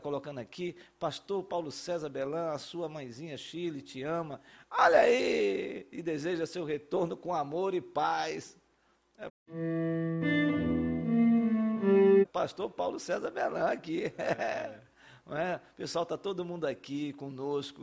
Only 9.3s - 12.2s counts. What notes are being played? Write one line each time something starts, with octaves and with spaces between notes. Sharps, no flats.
E3
D4
E2
A#3
A3
G3